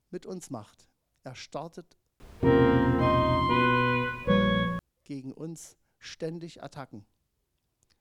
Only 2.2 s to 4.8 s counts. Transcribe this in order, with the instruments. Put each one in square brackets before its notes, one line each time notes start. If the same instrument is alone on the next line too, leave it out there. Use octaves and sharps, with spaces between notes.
[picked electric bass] E1 A#1 C3 [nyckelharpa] A#3 C4 [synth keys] C#4 F4 [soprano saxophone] A#4
[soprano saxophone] D#4 [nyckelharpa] C6
[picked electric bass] B2 [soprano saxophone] B4
[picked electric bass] A#1 [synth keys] F3 G3 B4 [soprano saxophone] C#5